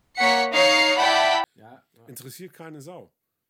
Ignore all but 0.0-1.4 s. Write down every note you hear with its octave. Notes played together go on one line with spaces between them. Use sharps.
A#3 C#5 F#5 B6 C#7
D#4 C#5 F5 C7 C#7
E4 D5 F#5 G5 A5 B5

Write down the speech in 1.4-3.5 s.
Ja, ja. Interessiert keine Sau.